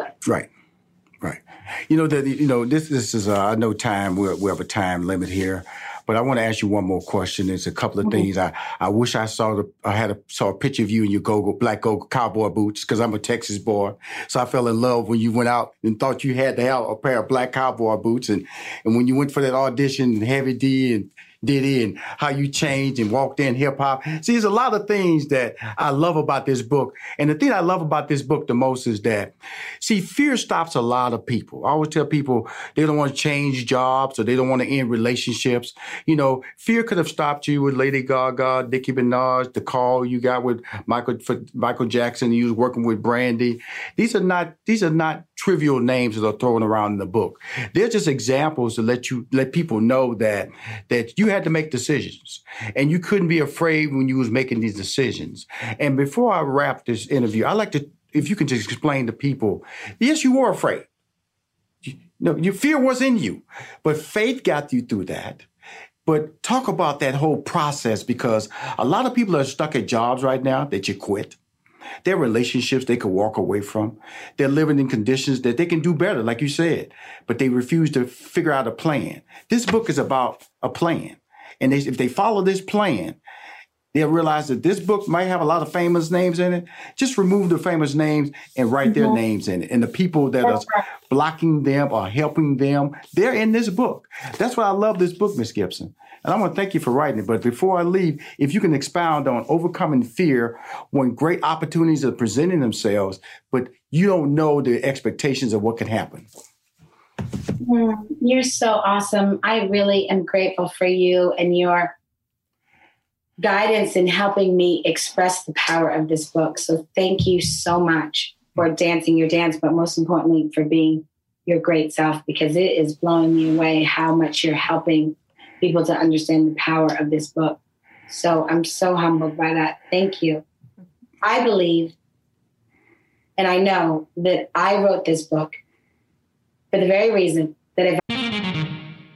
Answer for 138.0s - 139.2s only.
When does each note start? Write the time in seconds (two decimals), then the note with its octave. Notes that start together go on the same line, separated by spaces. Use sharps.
138.10 A#3
138.15 C4
138.22 A#3
138.32 G#3
138.44 F#3
138.54 D#3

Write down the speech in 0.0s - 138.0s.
it. Right. Right. You know that you know this this is uh, I know time we we have a time limit here, but I want to ask you one more question. There's a couple of mm-hmm. things I I wish I saw the I had a saw a picture of you in your go black go cowboy boots because I'm a Texas boy, so I fell in love when you went out and thought you had to have a pair of black cowboy boots, and and when you went for that audition and Heavy D and did in, how you changed and walked in hip hop. See, there's a lot of things that I love about this book. And the thing I love about this book the most is that, see, fear stops a lot of people. I always tell people they don't want to change jobs or they don't want to end relationships. You know, fear could have stopped you with Lady Gaga, Nicki Minaj, the call you got with Michael, Michael Jackson. You was working with Brandy. These are not, these are not trivial names that are thrown around in the book. They're just examples to let you let people know that that you had to make decisions and you couldn't be afraid when you was making these decisions. And before I wrap this interview, I like to if you can just explain to people, yes, you were afraid. no, your fear was in you, but faith got you through that. But talk about that whole process because a lot of people are stuck at jobs right now that you quit. Their relationships they could walk away from. They're living in conditions that they can do better, like you said, but they refuse to figure out a plan. This book is about a plan. And they, if they follow this plan, they'll realize that this book might have a lot of famous names in it. Just remove the famous names and write their mm-hmm. names in it. And the people that are blocking them or helping them, they're in this book. That's why I love this book, Miss Gibson. And I want to thank you for writing it. But before I leave, if you can expound on overcoming fear when great opportunities are presenting themselves, but you don't know the expectations of what can happen. Mm, you're so awesome. I really am grateful for you and your guidance in helping me express the power of this book. So thank you so much for dancing your dance, but most importantly, for being your great self because it is blowing me away how much you're helping people to understand the power of this book. So I'm so humbled by that. Thank you. I believe and I know that I wrote this book for the very reason that if